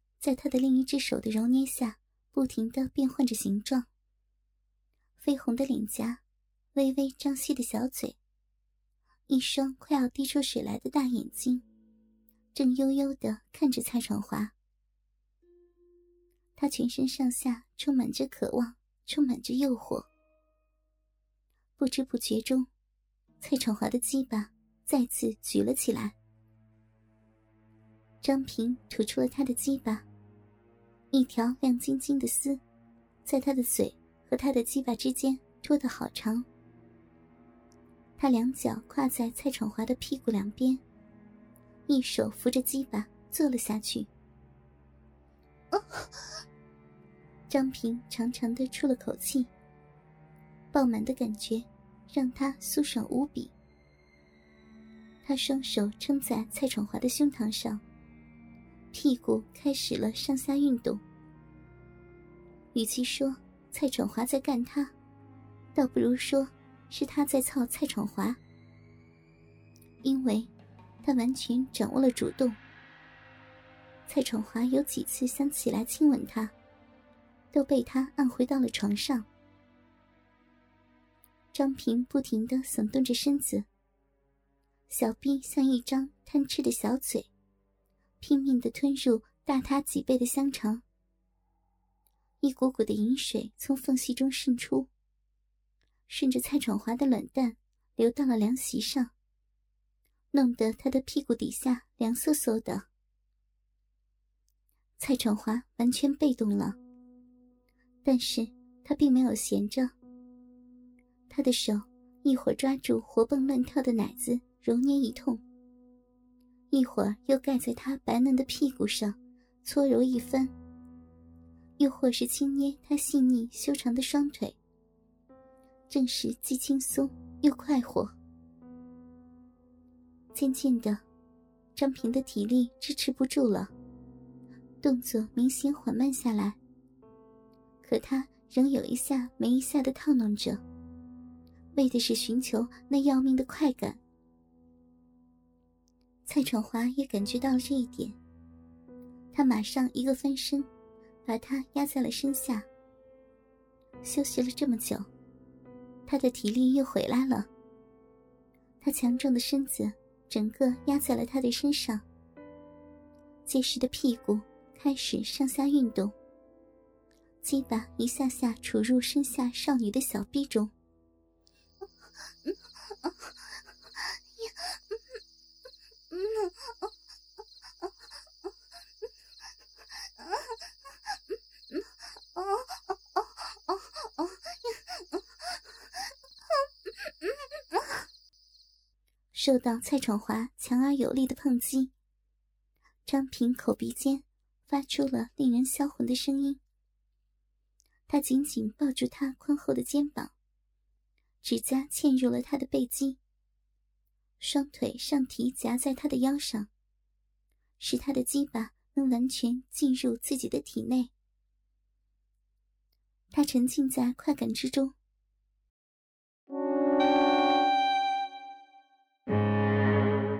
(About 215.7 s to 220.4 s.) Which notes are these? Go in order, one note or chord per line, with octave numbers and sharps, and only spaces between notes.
C#4 D4 F#4
G5
G#2 C#3